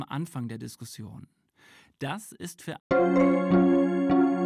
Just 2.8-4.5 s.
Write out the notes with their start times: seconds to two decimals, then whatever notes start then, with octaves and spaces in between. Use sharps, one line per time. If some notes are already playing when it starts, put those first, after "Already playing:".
2.91 F#3 C#4 F4 C5
3.16 C5
3.20 C#5
3.51 F#3 C#4 F4
4.10 F#3 C#4 F4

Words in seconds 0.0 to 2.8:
Anfang der Diskussion. Das ist für